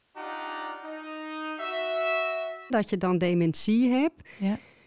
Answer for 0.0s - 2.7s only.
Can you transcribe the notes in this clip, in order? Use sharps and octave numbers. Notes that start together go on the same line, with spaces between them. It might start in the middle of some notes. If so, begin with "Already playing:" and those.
D4 D#4 F4 G4 F#5 A#5
D#4
F#4 E5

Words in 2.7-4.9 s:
dat je dan dementie hebt. Ja.